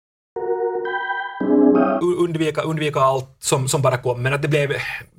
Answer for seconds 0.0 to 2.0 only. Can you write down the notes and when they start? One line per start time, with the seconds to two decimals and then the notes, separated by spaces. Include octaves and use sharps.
0.36 F#4 A#4
0.85 G5 B5 G6
1.40 G3 C4 D4 E4 G#4
1.75 E4 C#5 E5 F5 G5 D#6